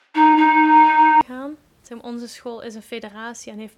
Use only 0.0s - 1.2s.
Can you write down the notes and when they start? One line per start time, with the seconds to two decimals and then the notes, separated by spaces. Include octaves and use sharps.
0.15 D#4
0.37 D#4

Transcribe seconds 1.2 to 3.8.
gaan. Onze school is een federatie en heeft